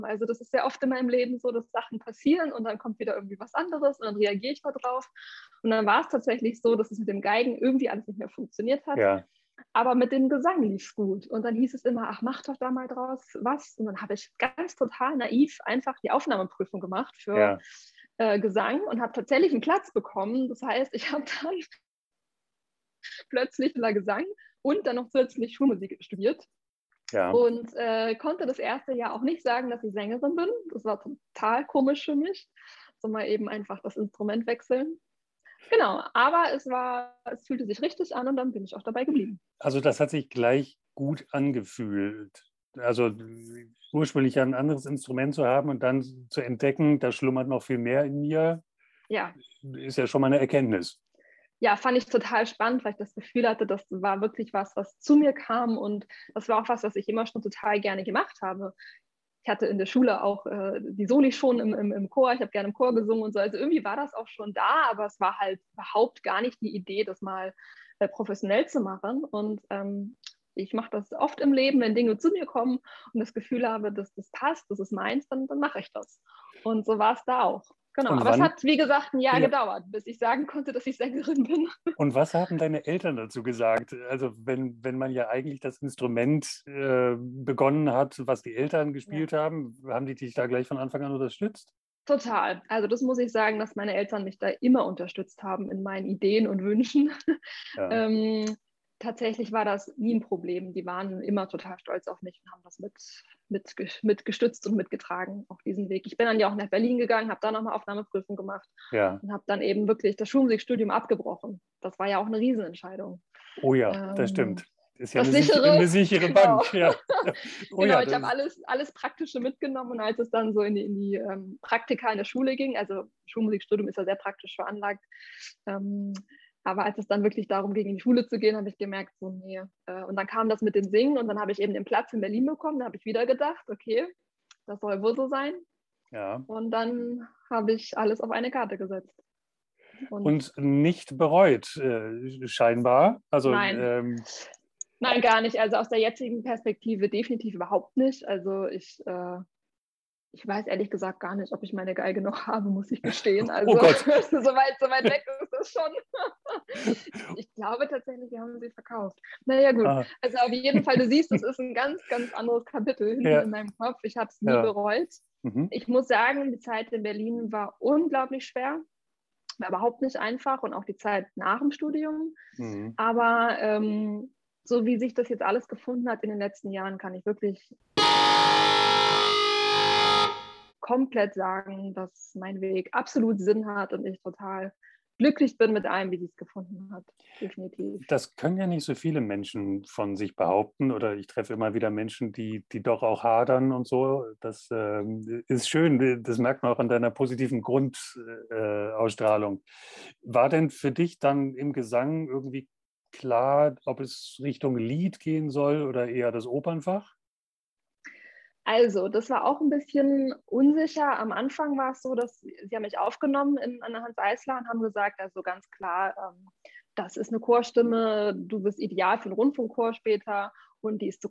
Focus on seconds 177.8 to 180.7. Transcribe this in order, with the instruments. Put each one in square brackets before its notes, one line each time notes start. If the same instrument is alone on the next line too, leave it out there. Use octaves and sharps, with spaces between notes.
[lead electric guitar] G#4 A#4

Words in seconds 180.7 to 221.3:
komplett sagen, dass mein Weg absolut Sinn hat und ich total glücklich bin mit allem, wie sie es gefunden hat. Definitiv. Das können ja nicht so viele Menschen von sich behaupten. Oder ich treffe immer wieder Menschen, die, die doch auch hadern und so. Das äh, ist schön. Das merkt man auch an deiner positiven Grundausstrahlung. Äh, War denn für dich dann im Gesang irgendwie klar, ob es Richtung Lied gehen soll oder eher das Opernfach? Also, das war auch ein bisschen unsicher. Am Anfang war es so, dass sie haben mich aufgenommen in, an der Hans Eisler und haben gesagt, also ganz klar, ähm, das ist eine Chorstimme, du bist ideal für einen Rundfunkchor später und die ist zu